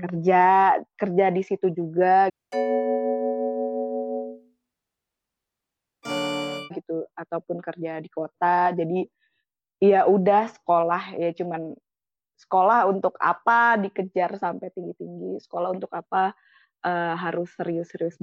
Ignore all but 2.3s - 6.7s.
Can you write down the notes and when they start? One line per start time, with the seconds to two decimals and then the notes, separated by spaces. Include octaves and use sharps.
2.52 B3 A4 C#5 F#5
6.05 D3 F#3 A#3 D4 D6 F#6